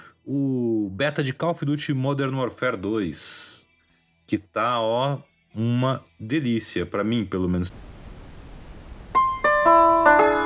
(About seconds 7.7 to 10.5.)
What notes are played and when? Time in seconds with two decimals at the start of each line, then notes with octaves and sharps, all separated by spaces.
9.15 C6
9.44 D5
9.65 E4
10.05 D4
10.19 G#4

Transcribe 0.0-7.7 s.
o beta de Call of Duty Modern Warfare 2. Que tá, ó, uma delícia, pra mim, pelo menos.